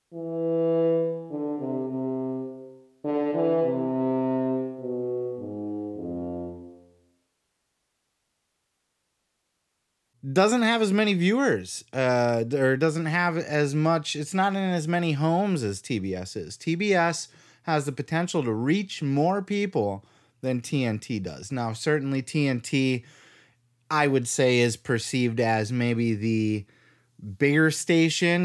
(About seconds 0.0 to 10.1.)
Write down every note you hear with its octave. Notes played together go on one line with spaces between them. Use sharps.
E3
D3
C3
C3
D3
E3
C3
B2
G#2
F2